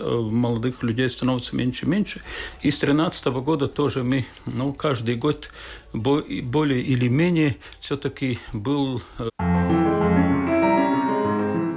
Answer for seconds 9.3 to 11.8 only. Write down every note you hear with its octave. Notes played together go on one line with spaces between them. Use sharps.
F2
C4
E3 G5
G#3
F2
C#4
C3
E4
G3 A#5
C#4
C3
G#3
G#2
C4
E3